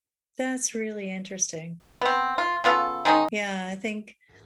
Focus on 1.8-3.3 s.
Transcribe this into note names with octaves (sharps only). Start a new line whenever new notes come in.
B3 C4
F4
C#3 B3 F4 A4
D#3 G#3 C#4 D#4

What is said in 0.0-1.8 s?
That's really interesting.